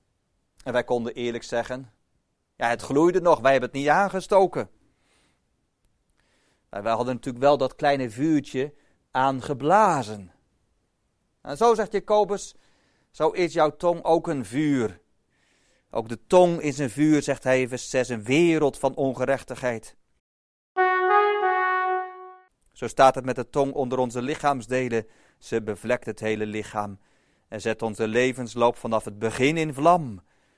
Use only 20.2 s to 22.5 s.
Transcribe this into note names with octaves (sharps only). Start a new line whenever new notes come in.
F#4
G#4
F#4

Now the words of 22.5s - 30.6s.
Zo staat het met de tong onder onze lichaamsdelen. Ze bevlekt het hele lichaam en zet onze levensloop vanaf het begin in vlam.